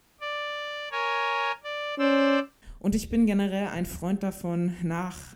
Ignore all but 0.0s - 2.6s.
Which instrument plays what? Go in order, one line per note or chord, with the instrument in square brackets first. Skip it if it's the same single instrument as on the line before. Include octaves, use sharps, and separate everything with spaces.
[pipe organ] D5
A#4 C#5 G#5
D5
[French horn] C#4 [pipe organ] C5 D5 E6